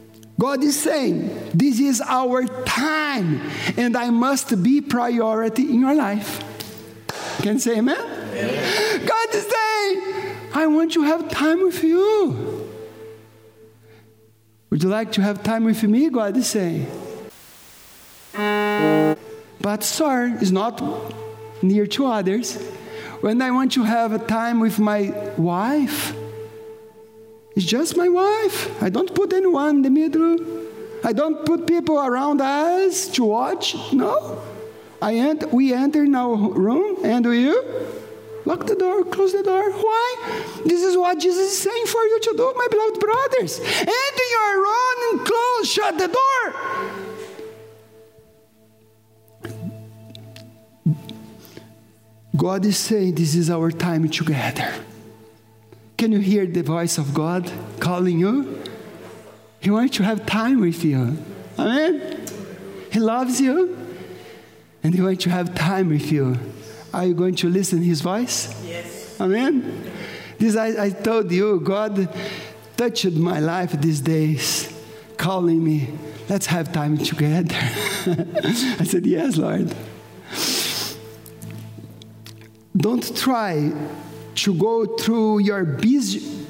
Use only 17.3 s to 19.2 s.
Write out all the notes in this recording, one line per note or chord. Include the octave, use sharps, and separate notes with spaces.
G#3
D#3